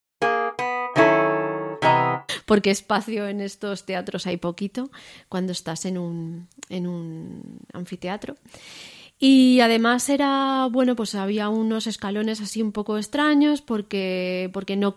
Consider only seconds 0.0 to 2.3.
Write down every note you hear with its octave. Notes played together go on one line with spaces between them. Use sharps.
A#3 G#4
B3
D#3 F#3 C#4 E4 A4
C3 E3 B3 D#5 A#5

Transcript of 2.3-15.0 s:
porque espacio en estos teatros hay poquito cuando estás en un, en un anfiteatro. Y además era, bueno, pues había unos escalones así un poco extraños porque, porque no